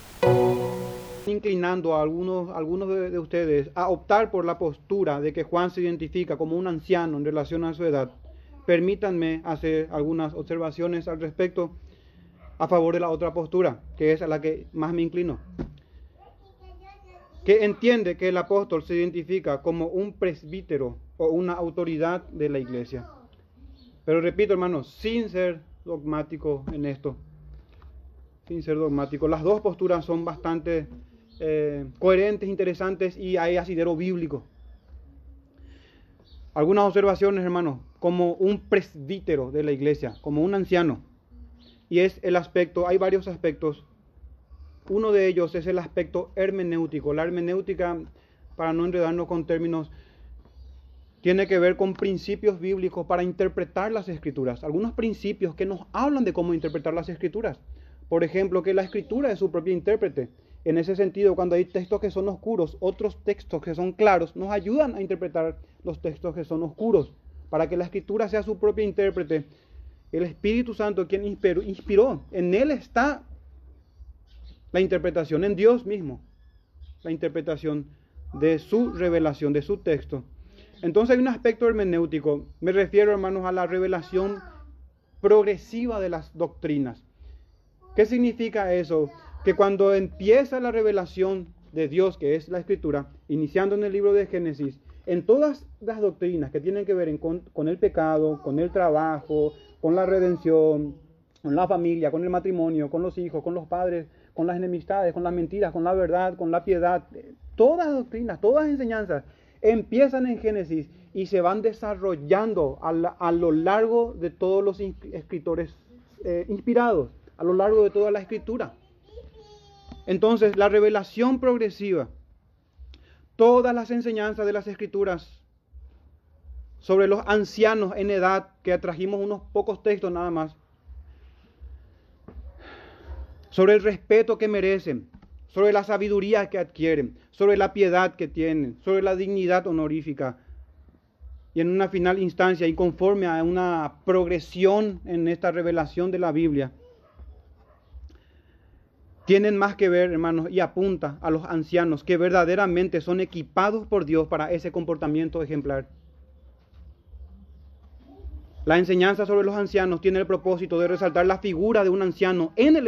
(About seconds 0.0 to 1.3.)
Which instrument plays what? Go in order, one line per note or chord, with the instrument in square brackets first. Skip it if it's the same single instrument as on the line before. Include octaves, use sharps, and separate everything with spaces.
[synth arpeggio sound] B2 F#3 B4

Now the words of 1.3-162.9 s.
inclinando a algunos, algunos de, ustedes a optar por la postura de que Juan se identifica como un anciano en relación a su edad, permítanme hacer algunas observaciones al respecto a favor de la otra postura, que es a la que más me inclino. Que entiende que el apóstol se identifica como un presbítero o una autoridad de la iglesia. Pero repito, hermanos, sin ser dogmático en esto sin ser dogmático. Las dos posturas son bastante eh, coherentes, interesantes y hay asidero bíblico. Algunas observaciones, hermanos, como un presbítero de la iglesia, como un anciano. Y es el aspecto, hay varios aspectos. Uno de ellos es el aspecto hermenéutico. La hermenéutica, para no enredarnos con términos, tiene que ver con principios bíblicos para interpretar las escrituras. Algunos principios que nos hablan de cómo interpretar las escrituras. Por ejemplo, que la escritura es su propio intérprete. En ese sentido, cuando hay textos que son oscuros, otros textos que son claros nos ayudan a interpretar los textos que son oscuros. Para que la escritura sea su propio intérprete, el Espíritu Santo quien inspiró, inspiró, en él está la interpretación, en Dios mismo, la interpretación de su revelación, de su texto. Entonces hay un aspecto hermenéutico, me refiero hermanos a la revelación progresiva de las doctrinas. ¿Qué significa eso? Que cuando empieza la revelación de Dios, que es la escritura, iniciando en el libro de Génesis, en todas las doctrinas que tienen que ver con, el pecado, con el trabajo, con la redención, con la familia, con el matrimonio, con los hijos, con los padres, con las enemistades, con las mentiras, con la verdad, con la piedad, todas las doctrinas, todas las enseñanzas empiezan en Génesis y se van desarrollando a, lo largo de todos los escritores eh, inspirados a lo largo de toda la escritura. Entonces, la revelación progresiva, todas las enseñanzas de las escrituras sobre los ancianos en edad, que trajimos unos pocos textos nada más, sobre el respeto que merecen, sobre la sabiduría que adquieren, sobre la piedad que tienen, sobre la dignidad honorífica. Y en una final instancia, y conforme a una progresión en esta revelación de la Biblia, tienen más que ver, hermanos, y apunta a los ancianos que verdaderamente son equipados por Dios para ese comportamiento ejemplar. La enseñanza sobre los ancianos tiene el propósito de resaltar la figura de un anciano en el